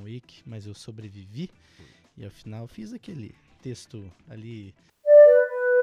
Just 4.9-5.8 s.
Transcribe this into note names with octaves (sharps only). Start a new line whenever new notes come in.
D5
B4
B4